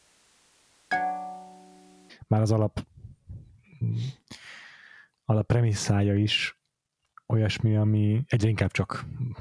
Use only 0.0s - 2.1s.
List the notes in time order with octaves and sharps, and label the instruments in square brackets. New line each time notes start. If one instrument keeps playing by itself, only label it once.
[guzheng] F#3 D4 [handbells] F#5 G#6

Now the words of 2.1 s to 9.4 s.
már az alap alap premisszája is olyasmi, ami egyre inkább csak